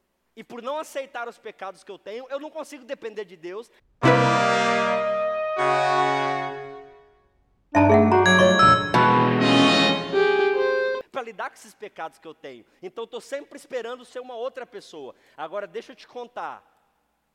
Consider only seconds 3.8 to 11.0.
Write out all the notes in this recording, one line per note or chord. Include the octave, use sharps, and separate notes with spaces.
C3 G3 A#3 E4 B4 D#5
C#3 F#4
G2 D4 D#4 E5 A5 A#5 D7
A3 G#4 E5 F#5
F#4 D5 A#5 G6 C7
F#3 C#6 D6 G#6
G3 A3 F4 C#5 D#5 C#6
E1 A#1 E6 D#7
F2 B2 E3 G#3
A3 C#4 F4 D#5
G4 G#4
C5